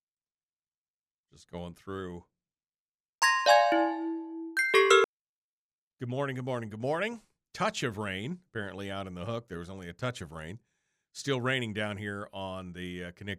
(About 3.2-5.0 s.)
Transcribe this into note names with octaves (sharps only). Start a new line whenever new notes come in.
A#5 C6 G#6 A#6
D5 F5 G#5 C6 G#6
E4
G6 C7
G4 A4 C#6 C7
G4 A#4 E6 F6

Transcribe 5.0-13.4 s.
Good morning, good morning, good morning. Touch of rain, apparently out in the hook. There was only a touch of rain. Still raining down here on the uh,